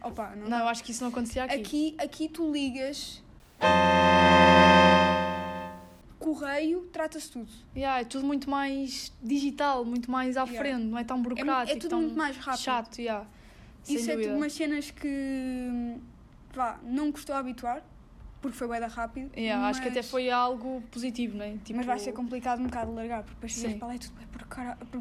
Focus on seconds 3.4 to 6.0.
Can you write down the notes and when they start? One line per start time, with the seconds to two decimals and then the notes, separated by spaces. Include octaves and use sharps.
3.62 F2 F#3 C5 D#5 A5